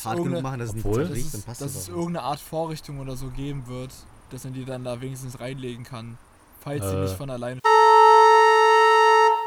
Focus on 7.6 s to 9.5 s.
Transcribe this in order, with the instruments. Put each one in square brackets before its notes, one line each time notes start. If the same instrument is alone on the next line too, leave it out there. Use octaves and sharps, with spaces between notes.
[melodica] A4 A#5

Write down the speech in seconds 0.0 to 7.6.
hart genug machen, dass es nicht dass zerbricht, es, dann passt dass das es auch. irgendeine Art Vorrichtung oder so geben wird, dass man die dann da wenigstens reinlegen kann. Falls sie Äh. nicht von alleine